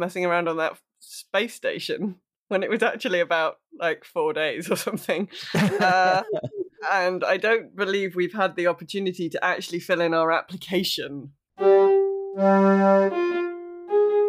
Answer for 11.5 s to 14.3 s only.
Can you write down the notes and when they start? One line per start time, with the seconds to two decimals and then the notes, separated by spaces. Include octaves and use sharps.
11.59 G3 G4
12.36 G3
13.12 F4
13.89 G#4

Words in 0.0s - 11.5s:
messing around on that space station when it was actually about like four days or something. Uh, and I don't believe we've had the opportunity to actually fill in our application